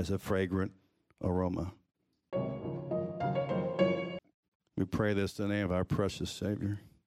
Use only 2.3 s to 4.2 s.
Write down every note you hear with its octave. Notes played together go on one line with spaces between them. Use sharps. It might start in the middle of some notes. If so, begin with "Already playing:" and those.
C#2 C3 D#3 F#3 C#5
D#2 C#3 F3
G#1 F#2 F3 D#5
D#2 C#3 F#3 F5
C#5
F2 D#3 F#3 C5
F#1 F#2 F3 C#5